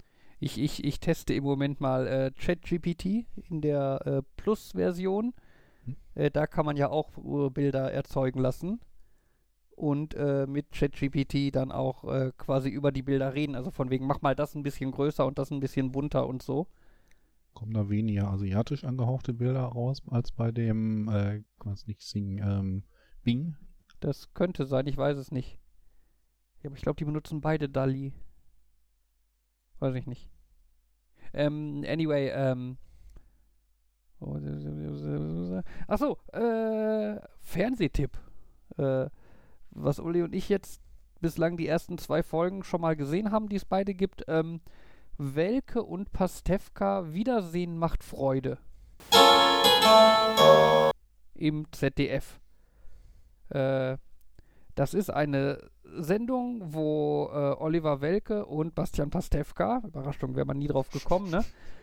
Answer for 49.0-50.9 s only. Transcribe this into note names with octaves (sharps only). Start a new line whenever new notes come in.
C#4 F4 A4 A#4 G#5
G#4 B4
A3 A4
D#2 C#5